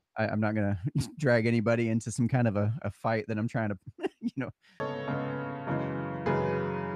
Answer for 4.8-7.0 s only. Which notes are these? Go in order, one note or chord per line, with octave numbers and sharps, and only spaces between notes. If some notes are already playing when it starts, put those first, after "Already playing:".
Already playing: C#3 G#3 B3 A4 C#5 D#5
C#3 G#3 B3
F#2 C#3 E3 G#3
F#2 C#3 E3 G#3 G#4 B4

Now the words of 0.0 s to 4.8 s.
I, am not gonna drag anybody into some kind of a, a fight that I'm trying to you know